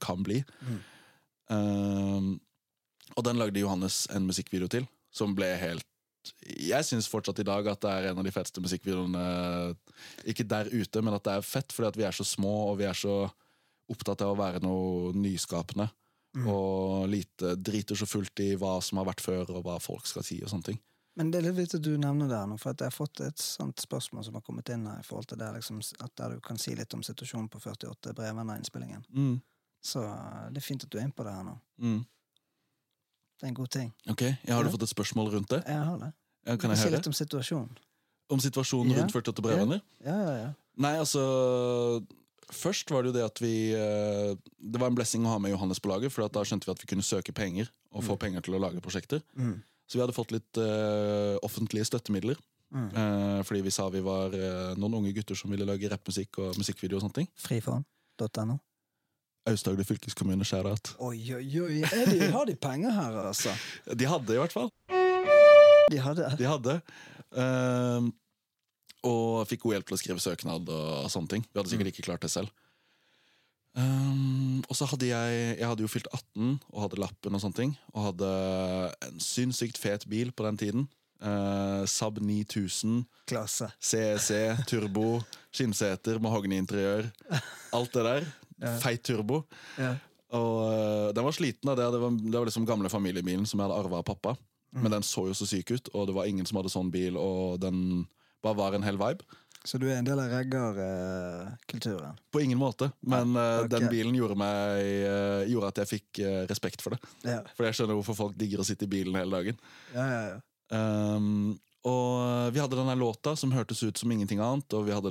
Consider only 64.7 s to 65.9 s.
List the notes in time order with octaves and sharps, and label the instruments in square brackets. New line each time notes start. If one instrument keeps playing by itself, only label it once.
[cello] F#4
D5